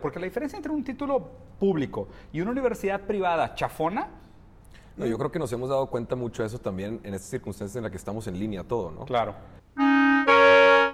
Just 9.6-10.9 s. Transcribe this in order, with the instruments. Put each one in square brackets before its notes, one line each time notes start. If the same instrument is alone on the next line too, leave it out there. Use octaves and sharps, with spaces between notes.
[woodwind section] C#4 D#4
[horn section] C#4 A#4 [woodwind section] C#5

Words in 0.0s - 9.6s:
Porque la diferencia entre un título público y una universidad privada chafona, No, yo creo que nos hemos dado cuenta mucho de eso también en estas circunstancias en las que estamos en línea todo, ¿no? claro.